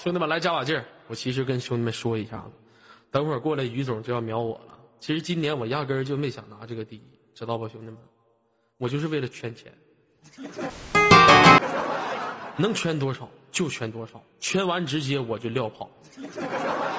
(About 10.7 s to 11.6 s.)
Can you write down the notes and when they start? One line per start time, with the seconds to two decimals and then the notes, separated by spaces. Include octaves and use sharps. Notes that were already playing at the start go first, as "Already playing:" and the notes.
10.95 G#4
11.11 F#4 G4 A#4 C5 F5
11.28 A#2 D3 F#3 F#4 D#5 G#5
11.44 C4 F#4 G#4 C5 F#5